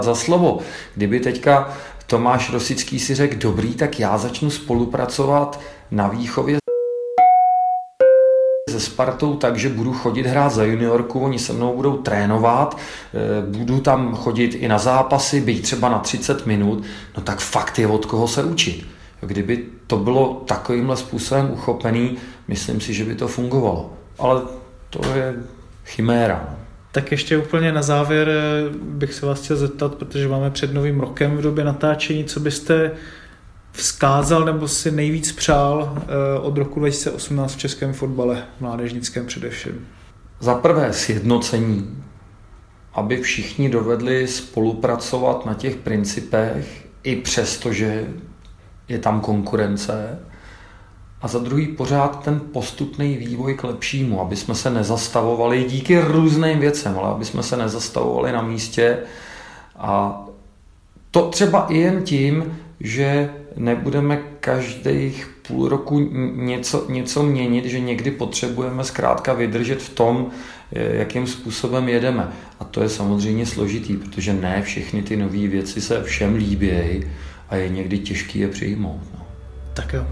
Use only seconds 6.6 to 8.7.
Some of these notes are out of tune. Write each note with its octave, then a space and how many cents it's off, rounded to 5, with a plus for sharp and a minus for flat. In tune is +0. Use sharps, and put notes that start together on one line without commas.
B4 -35
F#5 -15
C5 +0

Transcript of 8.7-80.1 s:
se Spartou, takže budu chodit hrát za juniorku, oni se mnou budou trénovat, eh, budu tam chodit i na zápasy, být třeba na 30 minut, no tak fakt je od koho se učit. Kdyby to bylo takovýmhle způsobem uchopený, myslím si, že by to fungovalo. Ale to je chiméra. No. Tak ještě úplně na závěr eh, bych se vás chtěl zeptat, protože máme před novým rokem v době natáčení, co byste vzkázal nebo si nejvíc přál eh, od roku 2018 v českém fotbale, mládežnickém především? Za prvé sjednocení, aby všichni dovedli spolupracovat na těch principech, i přesto, že je tam konkurence. A za druhý pořád ten postupný vývoj k lepšímu, aby jsme se nezastavovali díky různým věcem, ale aby jsme se nezastavovali na místě. A to třeba i jen tím, že nebudeme každých půl roku něco, něco měnit, že někdy potřebujeme zkrátka vydržet v tom, jakým způsobem jedeme. A to je samozřejmě složitý, protože ne všechny ty nové věci se všem líbějí a je někdy těžký je přijmout. No. Tak jo,